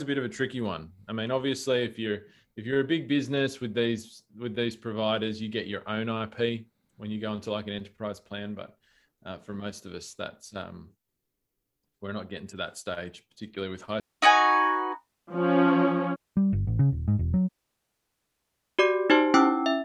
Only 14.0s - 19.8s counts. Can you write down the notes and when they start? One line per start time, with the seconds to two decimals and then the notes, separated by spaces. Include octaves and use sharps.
14.22 D#4 F#4 B4 G#5
15.31 F3 C#4
16.37 G3
16.53 G1
16.67 A1
16.79 C#3
16.92 D#1
17.08 G#2
17.19 E1
17.34 F#3
18.79 F#4 G4 D5 D6
19.10 D#4 G4 C5 A5
19.34 C#4 E4 G5 D6 E6
19.66 E5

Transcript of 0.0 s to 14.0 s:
bit of a tricky one. I mean, obviously, if you're if you're a big business with these with these providers, you get your own IP when you go into like an enterprise plan. But uh, for most of us, that's um, we're not getting to that stage, particularly with high